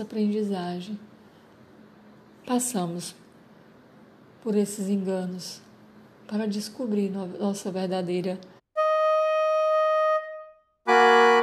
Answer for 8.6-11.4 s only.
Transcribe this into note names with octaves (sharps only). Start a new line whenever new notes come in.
D#5
A#3 F#4 G#5 B5 D6 F#6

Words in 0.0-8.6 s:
aprendizagem, passamos por esses enganos para descobrir nossa verdadeira